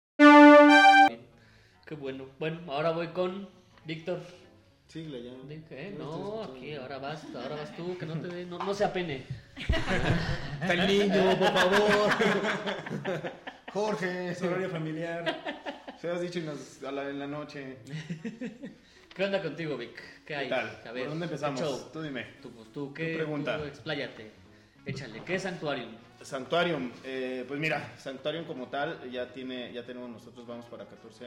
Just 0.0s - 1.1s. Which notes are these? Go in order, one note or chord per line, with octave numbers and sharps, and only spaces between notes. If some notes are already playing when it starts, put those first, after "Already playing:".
D4
G5